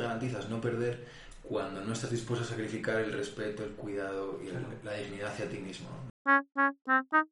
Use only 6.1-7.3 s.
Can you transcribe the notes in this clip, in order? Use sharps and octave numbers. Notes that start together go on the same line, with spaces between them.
C#4
C#4
C4
D#4